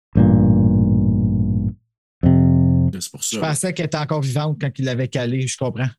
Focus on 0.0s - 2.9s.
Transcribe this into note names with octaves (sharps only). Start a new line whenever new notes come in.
A1 G2 A#2
F2 C3